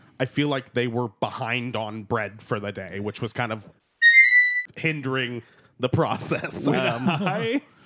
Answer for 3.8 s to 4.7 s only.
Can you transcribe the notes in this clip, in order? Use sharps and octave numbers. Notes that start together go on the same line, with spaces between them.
A#6
C7
B6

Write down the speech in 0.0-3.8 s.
I feel like they were behind on bread for the day, which was kind of